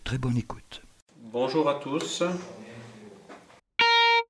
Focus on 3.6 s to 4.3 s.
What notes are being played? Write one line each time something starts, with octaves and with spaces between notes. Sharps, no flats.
A#4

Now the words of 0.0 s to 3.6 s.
très bonne écoute. Bonjour à tous.